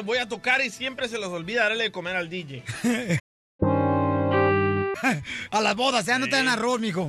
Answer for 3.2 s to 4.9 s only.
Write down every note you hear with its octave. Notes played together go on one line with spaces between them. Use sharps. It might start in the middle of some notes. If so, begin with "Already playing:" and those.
G2 D#3 G3 C#4 C5
G4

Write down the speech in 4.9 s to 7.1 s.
A las bodas, ya no te dan arroz, mijo.